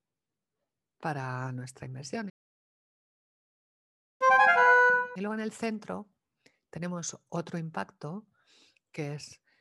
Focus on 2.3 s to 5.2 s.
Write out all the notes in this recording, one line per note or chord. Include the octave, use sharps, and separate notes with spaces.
C5
G5
G#5
F5
B4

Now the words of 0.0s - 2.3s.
para nuestra inversión.